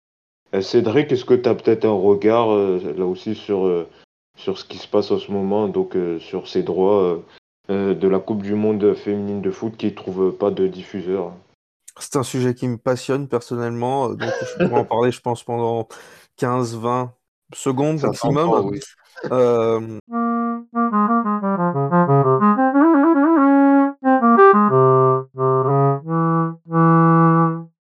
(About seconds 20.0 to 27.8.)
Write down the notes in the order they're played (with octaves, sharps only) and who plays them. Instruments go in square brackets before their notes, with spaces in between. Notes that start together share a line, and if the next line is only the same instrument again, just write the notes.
[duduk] A#3
A#3
G#3
A#3
G#3
G3
F3
C#3
F3
C#3
C3
G#3
C4
C#4
E4
C#4
E4
C#4
E4
C#4
C4
A#3
G4
G#3
C3
C3
C3
C#3
E3
E3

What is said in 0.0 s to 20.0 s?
Euh, Cédric, est-ce que tu as peut-être un regard euh, là aussi sur, euh, sur ce qui se passe en ce moment, donc sur ces droits de la Coupe du Monde féminine de foot qui ne trouve pas de diffuseur? C'est un sujet qui me passionne personnellement, donc je pourrais en parler, je pense, pendant 15-20 secondes maximum.